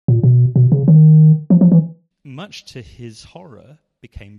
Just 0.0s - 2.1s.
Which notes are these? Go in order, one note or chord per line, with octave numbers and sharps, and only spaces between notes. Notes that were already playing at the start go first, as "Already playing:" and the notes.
A#2
B2
B2
C#3
D#3
F3
F3
E3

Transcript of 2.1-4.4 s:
much to his horror, became